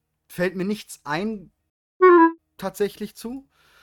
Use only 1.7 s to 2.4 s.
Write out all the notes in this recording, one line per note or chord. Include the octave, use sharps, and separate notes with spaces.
F#4
F4
E4